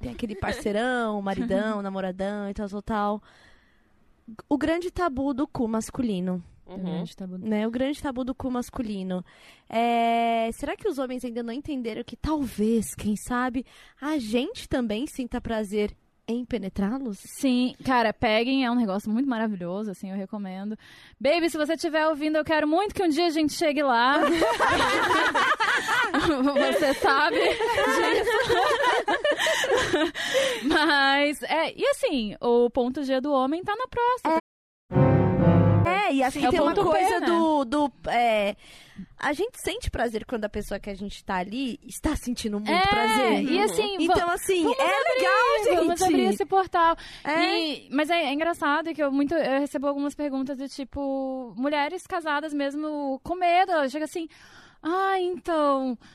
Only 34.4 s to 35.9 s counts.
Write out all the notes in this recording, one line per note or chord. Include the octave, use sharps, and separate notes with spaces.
D2 G#2 C#3 E3 F#3 C4
G#1 C#3 E3 F3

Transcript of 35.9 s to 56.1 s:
É, e acho É tem uma ponto B, coisa né? do. do é, a gente sente prazer quando a pessoa que a gente tá ali está sentindo muito É, prazer. e assim, Então, assim, é legal, gente. Vamos abrir esse portal. É. E- mas é, é engraçado que eu muito eu recebo algumas perguntas do tipo mulheres casadas mesmo com medo. Chega assim. Ah, então,